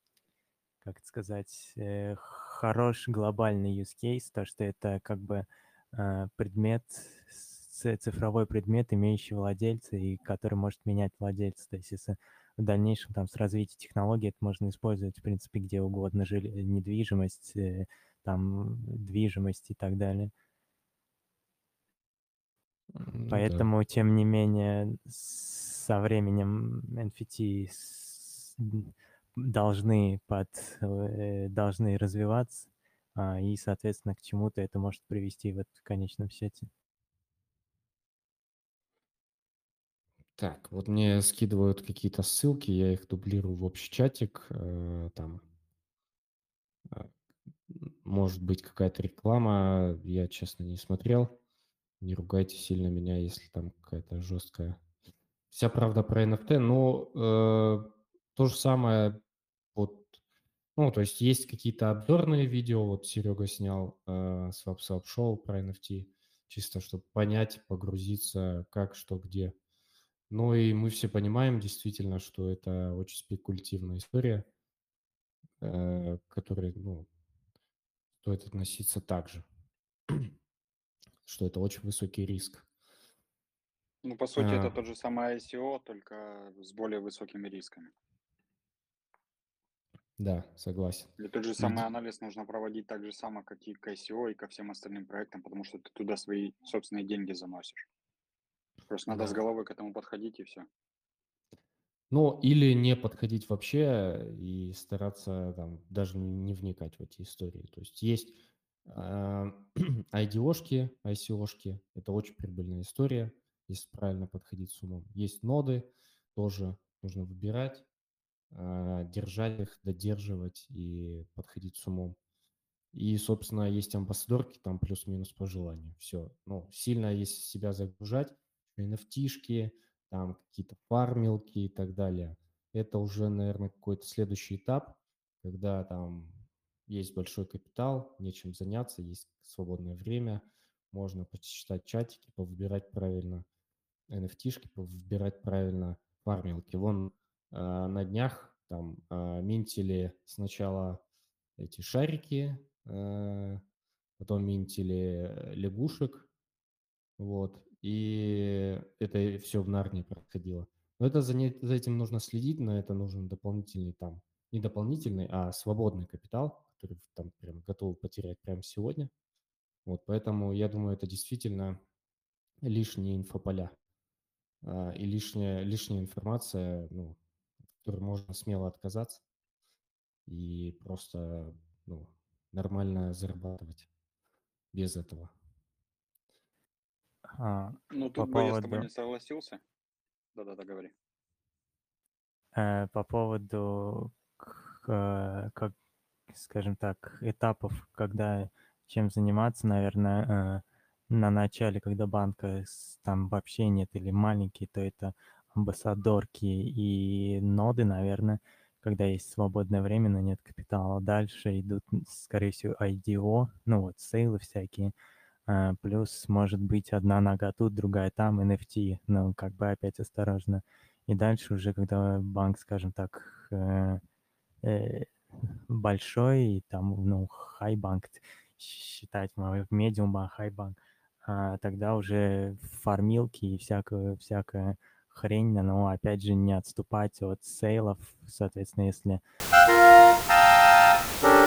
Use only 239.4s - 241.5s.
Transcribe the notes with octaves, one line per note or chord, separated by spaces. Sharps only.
F5 G5 E6 F#6
F4 A#4 F5 A#5
F5 G5 A5 A#5 D#6 E6
C#4 D4 G4 A4 A#4